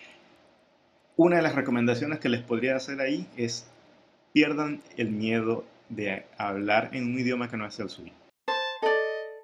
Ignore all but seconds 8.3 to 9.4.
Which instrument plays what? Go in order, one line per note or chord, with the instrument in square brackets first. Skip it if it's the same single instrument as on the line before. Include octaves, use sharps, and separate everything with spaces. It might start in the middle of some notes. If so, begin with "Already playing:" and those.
[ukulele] C5 [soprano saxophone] A5
[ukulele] A4 D5 [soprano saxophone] D#5